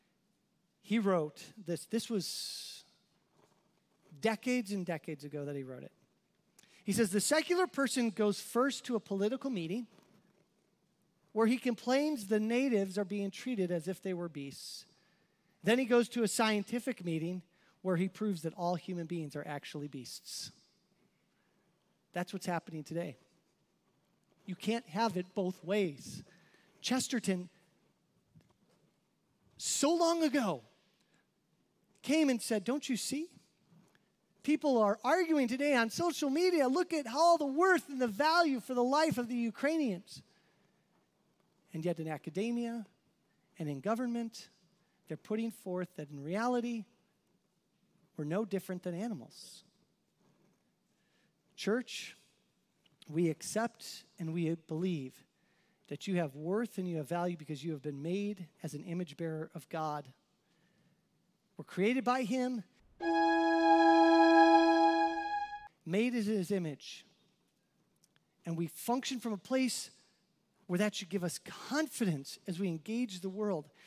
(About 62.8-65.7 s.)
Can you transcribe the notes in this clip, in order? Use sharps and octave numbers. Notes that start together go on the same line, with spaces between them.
E4 G#5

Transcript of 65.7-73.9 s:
made in His image. And we function from a place where that should give us confidence as we engage the world